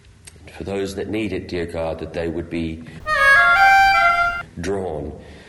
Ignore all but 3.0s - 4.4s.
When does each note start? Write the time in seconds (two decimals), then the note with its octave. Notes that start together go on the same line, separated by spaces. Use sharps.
3.07 D#5
3.17 C#5
3.36 F5
3.56 G5
3.94 F5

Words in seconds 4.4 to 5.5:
drawn